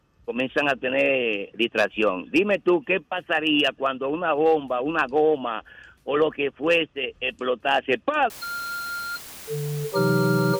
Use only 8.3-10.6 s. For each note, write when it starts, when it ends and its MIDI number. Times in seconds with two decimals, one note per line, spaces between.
8.41 9.15 89
9.50 9.84 50
9.95 10.53 48
9.95 10.53 52
9.95 10.53 54
9.95 10.53 63
9.95 10.53 67
9.95 10.53 89